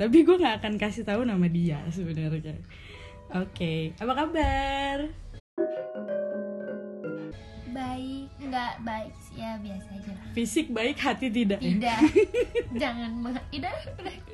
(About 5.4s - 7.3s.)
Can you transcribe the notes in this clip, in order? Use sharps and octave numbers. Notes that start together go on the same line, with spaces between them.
F#4 D#5
C5
G#3 C5
D5
C#5
G#3 C#5
C#5
G#3 C5
D#3 B4